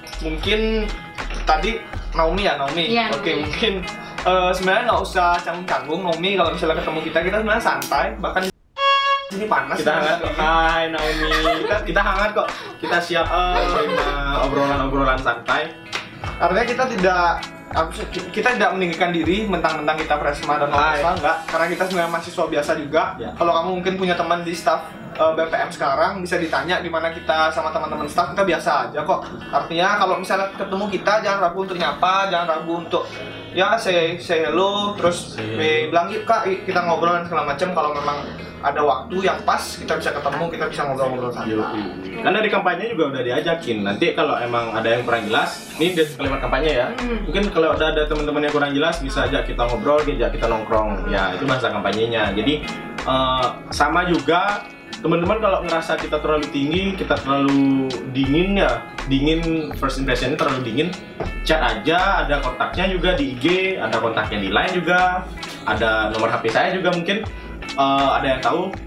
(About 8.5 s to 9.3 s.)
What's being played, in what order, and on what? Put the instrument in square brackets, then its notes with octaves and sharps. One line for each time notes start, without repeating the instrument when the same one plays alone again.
[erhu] C#5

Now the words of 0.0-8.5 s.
mungkin tadi Naomi ya Naomi. Iya, Oke Naomi. mungkin eh, sebenarnya nggak usah canggung-canggung Naomi kalau misalnya ketemu kita kita sebenarnya santai bahkan di